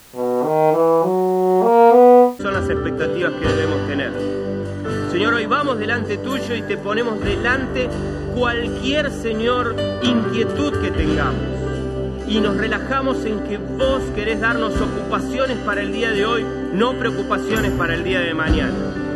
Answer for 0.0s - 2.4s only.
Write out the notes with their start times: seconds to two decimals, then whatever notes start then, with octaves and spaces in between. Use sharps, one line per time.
0.14 B2
0.44 D#3
0.73 E3
1.02 F#3
1.63 A#3
1.91 B3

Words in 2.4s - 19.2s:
son las expectativas que debemos tener. Señor, hoy vamos delante tuyo y te ponemos delante cualquier, Señor, inquietud que tengamos y nos relajamos en que vos querés darnos ocupaciones para el día de hoy, no preocupaciones para el día de mañana.